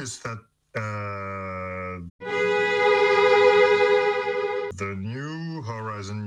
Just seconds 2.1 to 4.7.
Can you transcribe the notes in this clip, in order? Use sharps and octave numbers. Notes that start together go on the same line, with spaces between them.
G#4 B4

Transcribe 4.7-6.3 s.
the new Horizon